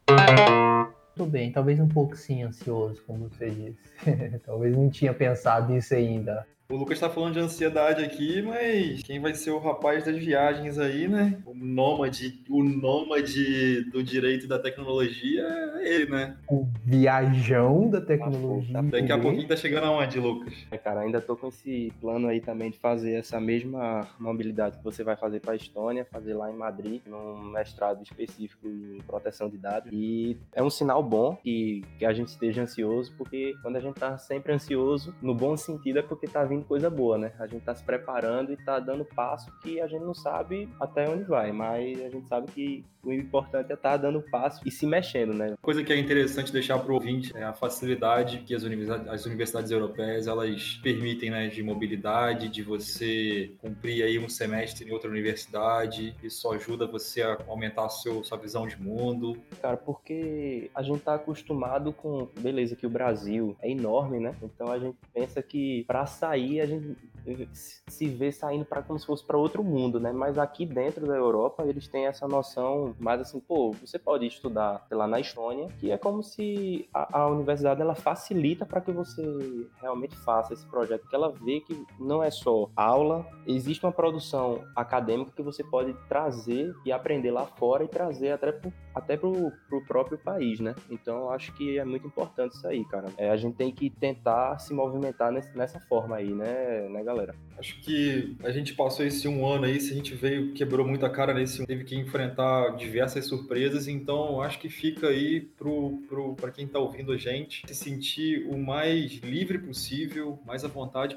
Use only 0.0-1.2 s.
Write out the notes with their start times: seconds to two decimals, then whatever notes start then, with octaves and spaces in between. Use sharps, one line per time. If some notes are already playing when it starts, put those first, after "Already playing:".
0.08 C#3
0.18 G3
0.27 C3
0.37 G#3
0.47 A#2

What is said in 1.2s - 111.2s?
tô bem. Talvez um pouco sim ansioso, como você disse. Talvez não tinha pensado nisso ainda. O Lucas tá falando de ansiedade aqui, mas quem vai ser o rapaz das viagens aí, né? O nômade, o nômade do direito e da tecnologia é ele, né? O viajão da tecnologia. Daqui a pouquinho tá chegando aonde, Lucas? É, cara, ainda tô com esse plano aí também de fazer essa mesma mobilidade que você vai fazer para Estônia, fazer lá em Madrid, num mestrado específico em proteção de dados. E é um sinal bom que, que a gente esteja ansioso, porque quando a gente tá sempre ansioso, no bom sentido, é porque tá vindo coisa boa, né? A gente tá se preparando e tá dando passo que a gente não sabe até onde vai, mas a gente sabe que o importante é estar tá dando passo e se mexendo, né? Coisa que é interessante deixar para o ouvinte é a facilidade que as universidades, as universidades europeias elas permitem, né, de mobilidade, de você cumprir aí um semestre em outra universidade. Isso ajuda você a aumentar a seu, sua visão de mundo. Cara, porque a gente tá acostumado com, beleza, que o Brasil é enorme, né? Então a gente pensa que para sair a gente se vê saindo para como se fosse para outro mundo, né? Mas aqui dentro da Europa eles têm essa noção mais assim, pô, você pode estudar, sei lá, na Estônia, que é como se a, a universidade ela facilita para que você realmente faça esse projeto, que ela vê que não é só aula, existe uma produção acadêmica que você pode trazer e aprender lá fora e trazer até pro, até pro, pro próprio país, né? Então acho que é muito importante isso aí, cara. É, a gente tem que tentar se movimentar nesse, nessa forma aí, né, né, galera? Acho que a gente passou esse um ano aí, se a gente veio, quebrou muita cara nesse teve que enfrentar diversas surpresas, então acho que fica aí pro, pro, para quem está ouvindo a gente se sentir o mais livre possível, mais à vontade